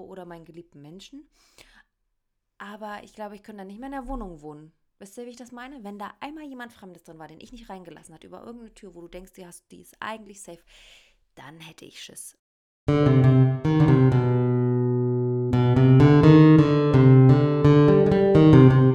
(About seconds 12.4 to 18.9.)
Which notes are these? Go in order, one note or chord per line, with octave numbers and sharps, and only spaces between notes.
D3
C3
C3
D#3
D3
C3
B2
B2
C3
D3
D#3
D3
C3
D3
D3
G3
G#3
G3
D#3
C3
C3